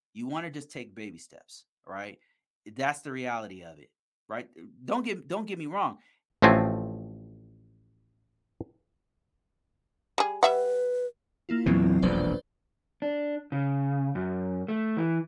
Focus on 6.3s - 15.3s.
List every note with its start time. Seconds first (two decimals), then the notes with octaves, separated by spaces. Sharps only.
6.42 A1 F3 A3 C4 G#5
10.18 G3 G#4
10.43 G3 B4 E5 F#5
11.49 A#3 E4 F4
11.66 E2 A#2 E3 F#3 C4
12.02 E1 A#1 F2 B4 C5 D5
13.02 D4
13.52 C#3
14.15 F#2
14.68 A3
14.97 E3